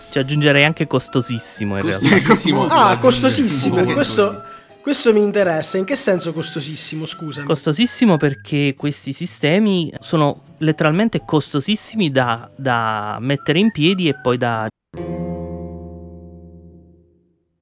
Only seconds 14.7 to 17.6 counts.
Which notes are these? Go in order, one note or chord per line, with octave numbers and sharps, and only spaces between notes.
E2 F3